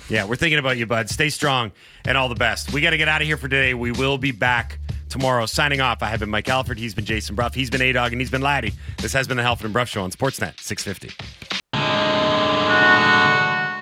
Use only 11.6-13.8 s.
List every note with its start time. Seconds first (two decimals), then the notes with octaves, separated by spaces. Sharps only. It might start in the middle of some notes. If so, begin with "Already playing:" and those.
11.74 D3 G#3
12.69 F#4